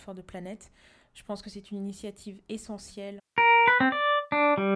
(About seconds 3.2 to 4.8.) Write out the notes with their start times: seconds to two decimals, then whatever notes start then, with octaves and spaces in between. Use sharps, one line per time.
3.38 A#4
3.68 B4
3.80 C4
3.92 D5
4.32 D4
4.58 G3